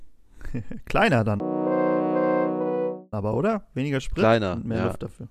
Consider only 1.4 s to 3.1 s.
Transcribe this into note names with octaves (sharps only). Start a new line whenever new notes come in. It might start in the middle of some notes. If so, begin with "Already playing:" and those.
Already playing: D#3 F#3 B3 D#4
C5
C5
B4